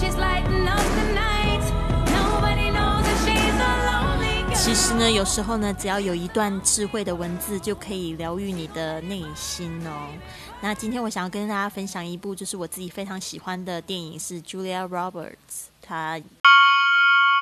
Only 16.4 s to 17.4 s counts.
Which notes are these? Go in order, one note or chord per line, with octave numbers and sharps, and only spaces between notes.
C#6 F6 C#7 F#7 G7